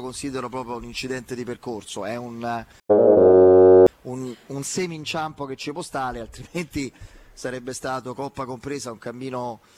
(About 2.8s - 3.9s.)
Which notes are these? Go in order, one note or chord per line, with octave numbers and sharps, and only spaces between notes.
G#2
A#2
G#2
F#2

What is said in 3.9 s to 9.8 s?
un, un semi-inciampo che ci può stare, altrimenti sarebbe stato, coppa compresa, un cammino